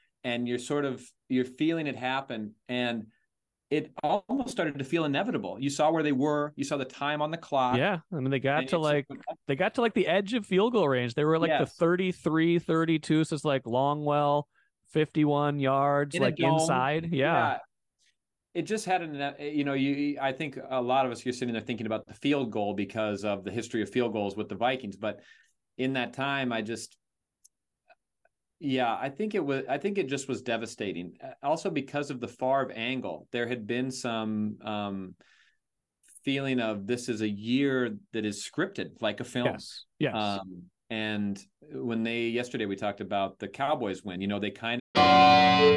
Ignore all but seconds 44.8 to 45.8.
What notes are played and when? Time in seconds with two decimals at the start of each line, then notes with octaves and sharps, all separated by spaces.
44.96 F#2 A#4 D5 F#5 C6
45.58 A4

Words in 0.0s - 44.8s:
and you're sort of you're feeling it happen, and it almost started to feel inevitable. You saw where they were. You saw the time on the clock. Yeah, I mean they got to like they got to like the edge of field goal range. They were like yes. the 33, 32, so it's like Longwell, 51 yards, In like inside. Yeah. yeah. It just had an, you know, you. I think a lot of us you're sitting there thinking about the field goal because of the history of field goals with the Vikings, but in that time, I just, yeah, I think it was. I think it just was devastating. Also because of the Favre angle, there had been some um, feeling of this is a year that is scripted like a film. Yes. Yes. Um, and when they yesterday we talked about the Cowboys win, you know, they kind